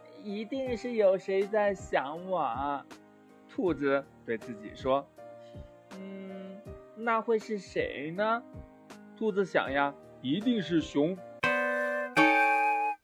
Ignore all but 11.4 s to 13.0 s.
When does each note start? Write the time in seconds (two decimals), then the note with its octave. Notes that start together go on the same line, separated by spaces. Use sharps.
11.44 B3 C5 D5
12.17 D#4 A4 C#5 G5 G#5